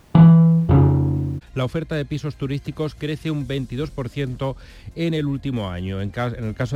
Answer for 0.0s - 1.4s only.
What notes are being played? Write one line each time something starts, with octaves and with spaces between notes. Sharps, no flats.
E3
F2 C#3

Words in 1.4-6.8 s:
la oferta de pisos turísticos crece un 22% en el último año. En el caso